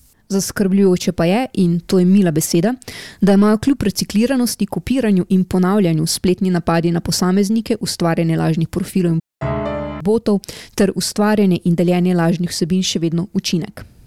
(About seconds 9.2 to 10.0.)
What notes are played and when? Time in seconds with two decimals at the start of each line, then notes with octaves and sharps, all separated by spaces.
9.41 D2 D3 G#3 E5
9.65 D5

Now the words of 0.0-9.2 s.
Zaskrbljujoče pa je, in to je mila beseda, da imajo kljub recikliranosti, kopiranju in ponavljanju spletni napadi na posameznike, ustvarjanje lažnih profilov in